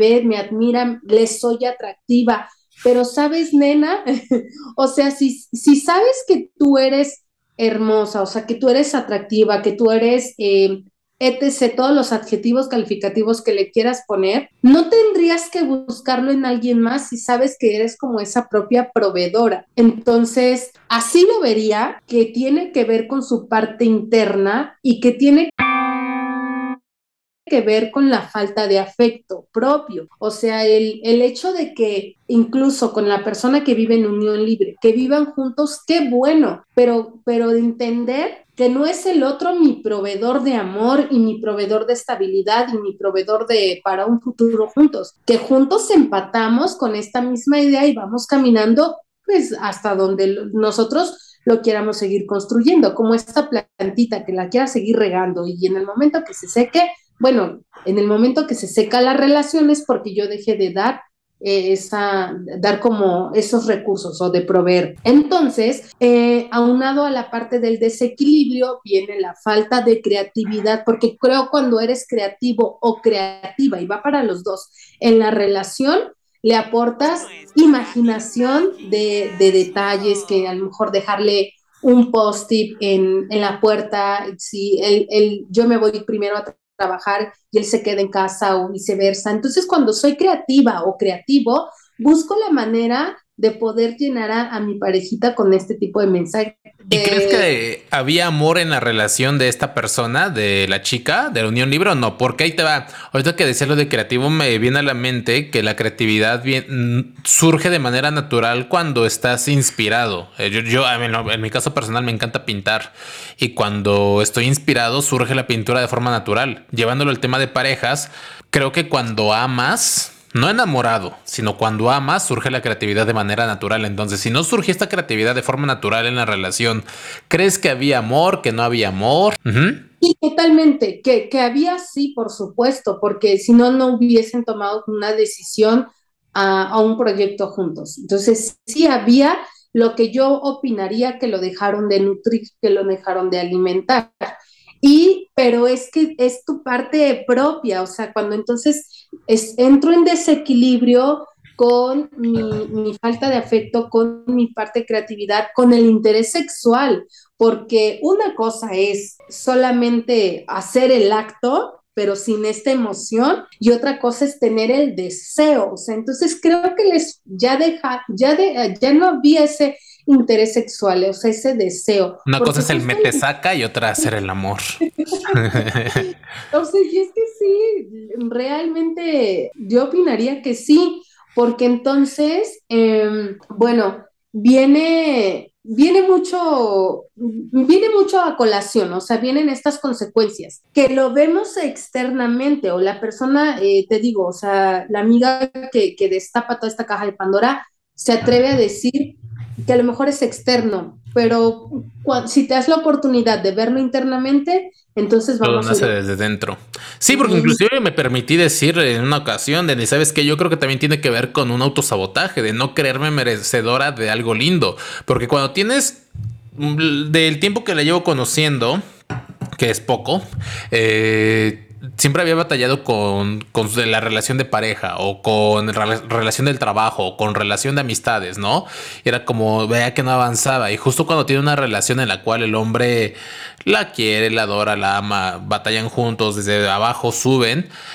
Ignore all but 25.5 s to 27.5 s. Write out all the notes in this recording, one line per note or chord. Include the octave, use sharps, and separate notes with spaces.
B3 C4 G5 D6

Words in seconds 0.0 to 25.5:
ve, me admira, le soy atractiva, pero sabes, nena, o sea, si, si sabes que tú eres hermosa, o sea, que tú eres atractiva, que tú eres eh, todos los adjetivos calificativos que le quieras poner, no tendrías que buscarlo en alguien más si sabes que eres como esa propia proveedora. Entonces, así lo vería, que tiene que ver con su parte interna y que tiene